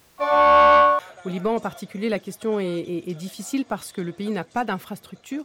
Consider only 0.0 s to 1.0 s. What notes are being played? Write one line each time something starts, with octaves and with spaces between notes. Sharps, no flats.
D4 D5 F#5 C#6